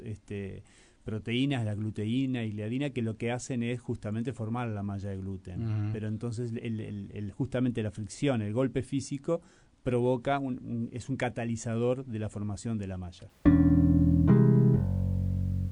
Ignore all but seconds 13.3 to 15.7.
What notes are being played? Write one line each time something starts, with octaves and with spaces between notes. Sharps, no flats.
E1 E2 C#4 D4
C3 E3 G3 G#3
F#1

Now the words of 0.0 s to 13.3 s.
Este, proteínas, la gluteína y la adina, que lo que hacen es justamente formar la malla de gluten. Pero entonces el, el, justamente la fricción, el golpe físico, provoca, un, es un catalizador de la formación de la malla.